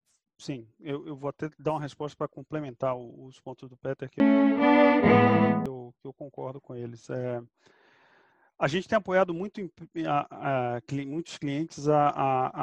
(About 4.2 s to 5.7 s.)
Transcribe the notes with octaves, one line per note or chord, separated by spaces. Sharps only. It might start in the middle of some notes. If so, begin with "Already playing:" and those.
Already playing: A3 C#4
B3 D4
A2 E3 G#3 B3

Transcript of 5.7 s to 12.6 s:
eu, que eu concordo com eles. É, a gente tem apoiado muito a, a, muitos clientes a,